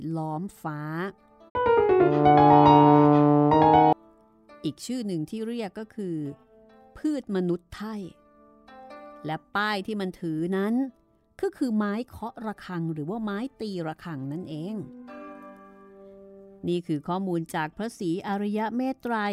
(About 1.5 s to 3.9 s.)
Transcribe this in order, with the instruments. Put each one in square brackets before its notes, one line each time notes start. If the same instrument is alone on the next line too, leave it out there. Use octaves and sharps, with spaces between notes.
[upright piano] B4
A#4
G#4
F#4
[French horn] D3 [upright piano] F4
[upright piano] F#5
G#5
A#5
A#5
[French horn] D#3 [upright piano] A#5
[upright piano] G#5
F#5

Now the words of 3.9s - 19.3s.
อีกชื่อหนึ่งที่เรียกก็คือพืชมนุษย์ไถ่และป้ายที่มันถือนั้นก็คือไม้เคาะระฆังหรือว่าไม้ตีระฆังนั่นเองนี่คือข้อมูลจากพระศรีอริยเมตไตร